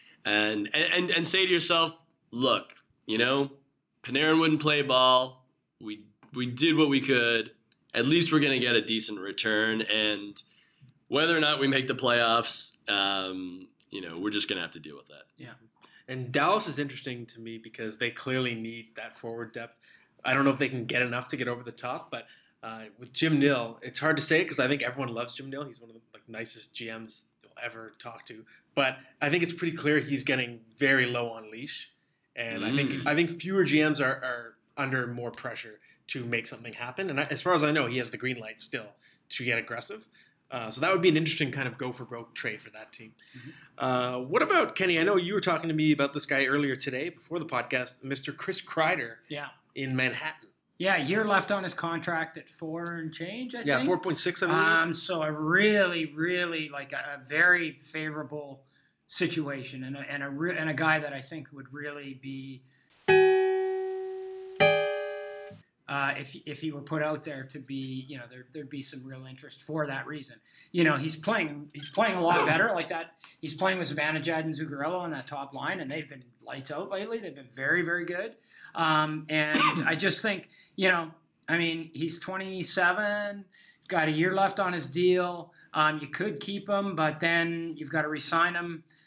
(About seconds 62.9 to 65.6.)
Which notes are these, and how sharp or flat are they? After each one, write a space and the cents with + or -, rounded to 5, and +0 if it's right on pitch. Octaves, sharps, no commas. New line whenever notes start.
F#4 +40 G#5 +15
G#4 +0 D5 +0 G5 +0